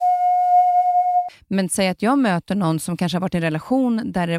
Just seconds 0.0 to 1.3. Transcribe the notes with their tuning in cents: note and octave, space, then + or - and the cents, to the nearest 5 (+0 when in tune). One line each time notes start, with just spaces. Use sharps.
F#5 -45